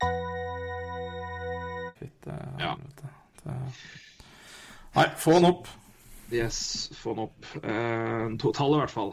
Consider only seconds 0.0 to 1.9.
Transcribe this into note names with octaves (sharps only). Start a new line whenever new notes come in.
F2 B4 F#5 A#6